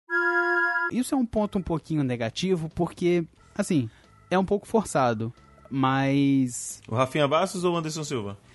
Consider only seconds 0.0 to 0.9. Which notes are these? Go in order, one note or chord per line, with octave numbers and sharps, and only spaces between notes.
F4 B5 F6 G#6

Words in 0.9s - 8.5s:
Isso é um ponto um pouquinho negativo, porque, assim, é um pouco forçado. Mas O Rafinha Bastos ou o Anderson Silva?